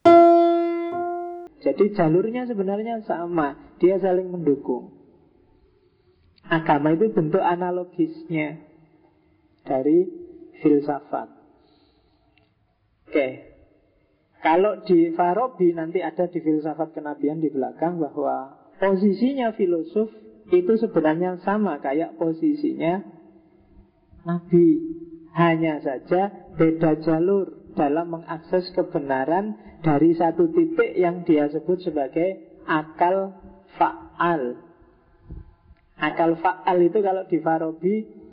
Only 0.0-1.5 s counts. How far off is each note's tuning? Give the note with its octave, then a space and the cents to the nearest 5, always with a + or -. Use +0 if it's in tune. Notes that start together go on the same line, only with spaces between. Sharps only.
F4 -45
F4 +0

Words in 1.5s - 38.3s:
Jadi jalurnya sebenarnya sama. Dia saling mendukung. Agama itu bentuk analogisnya dari filsafat. Oke, kalau di Farabi nanti ada di filsafat kenabian di belakang bahwa posisinya filosof itu sebenarnya sama kayak posisinya Nabi. Hanya saja beda jalur dalam mengakses kebenaran dari satu titik yang dia sebut sebagai akal fa'al. Akal fa'al itu kalau di Farabi